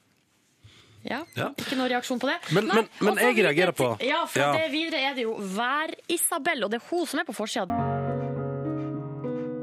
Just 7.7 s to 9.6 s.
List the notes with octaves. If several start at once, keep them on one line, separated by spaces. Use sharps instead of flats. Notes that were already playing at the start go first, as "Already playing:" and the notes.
Already playing: F#2 A#3 C#4
C#3
B3
C#3
D#4
D#3
B3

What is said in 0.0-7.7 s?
Ja, Ja. ikke noen reaksjon på det. Men- men- men jeg videre reagerer på- Ja, for Ja. det videre er det jo Vær-Isabel, og det er hun som er på forsida av